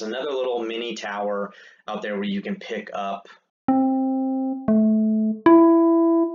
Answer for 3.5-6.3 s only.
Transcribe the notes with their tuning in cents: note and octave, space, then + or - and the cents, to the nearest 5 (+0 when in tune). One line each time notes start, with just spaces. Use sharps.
C4 +15
A3 -20
E4 +15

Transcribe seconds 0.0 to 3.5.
another little mini tower out there where you can pick up